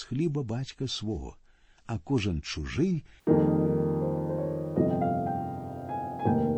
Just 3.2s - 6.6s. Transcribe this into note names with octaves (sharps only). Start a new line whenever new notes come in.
F2 D#3 G3 A#3 D#4
D#4
C5
C5
C#5
G1 F2 C3 F3 D#5
G5
F5
G5
G#5
G#5
F1 D#2 D#3 A#3 G5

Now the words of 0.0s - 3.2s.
хліба батька свого, а кожен чужий